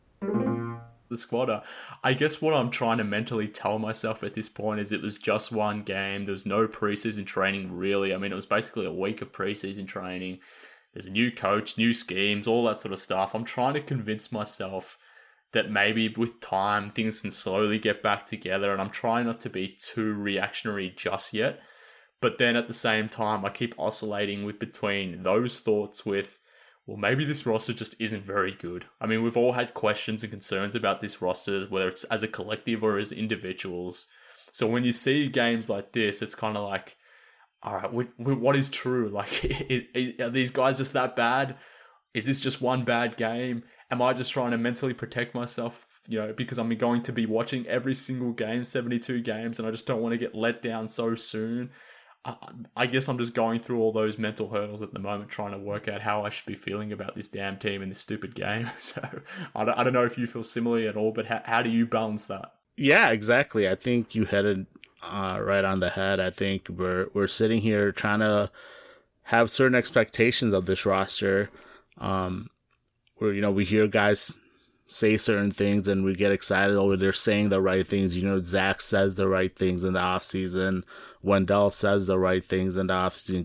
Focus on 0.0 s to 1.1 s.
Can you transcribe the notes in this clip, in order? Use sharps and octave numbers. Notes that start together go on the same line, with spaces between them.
G3
G#3
A#2
C4
A#2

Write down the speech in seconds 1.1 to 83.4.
the squad? Uh, I guess what I'm trying to mentally tell myself at this point is it was just one game. There was no preseason training really. I mean, it was basically a week of preseason training. There's a new coach, new schemes, all that sort of stuff. I'm trying to convince myself that maybe with time things can slowly get back together and I'm trying not to be too reactionary just yet but then at the same time, I keep oscillating with between those thoughts with, well, maybe this roster just isn't very good. I mean, we've all had questions and concerns about this roster, whether it's as a collective or as individuals. So when you see games like this, it's kind of like, all right, we, we, what is true? Like, are these guys just that bad? Is this just one bad game? Am I just trying to mentally protect myself, you know, because I'm going to be watching every single game, 72 games, and I just don't want to get let down so soon? I guess I'm just going through all those mental hurdles at the moment, trying to work out how I should be feeling about this damn team and this stupid game. So I don't, know if you feel similarly at all, but how, how do you balance that? Yeah, exactly. I think you headed uh, right on the head. I think we're we're sitting here trying to have certain expectations of this roster. Um, where you know we hear guys say certain things and we get excited over they're saying the right things. You know, Zach says the right things in the offseason. Wendell says the right things in the offseason.